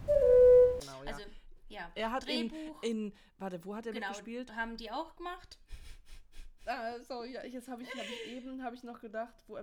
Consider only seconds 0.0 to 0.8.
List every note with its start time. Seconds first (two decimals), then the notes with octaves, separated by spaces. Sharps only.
0.08 D5
0.15 C#5
0.22 B4